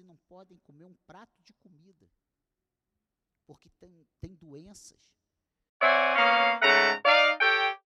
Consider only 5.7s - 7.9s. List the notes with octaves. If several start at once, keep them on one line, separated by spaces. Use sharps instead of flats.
C4 C#5 D5 E5 F#5 G#5
A#3 B3 C#4 C#5 F5
G#2 C#3 A3 F#5 A5 A#5
D#4 D5 F5
G4 A4 C#5 G5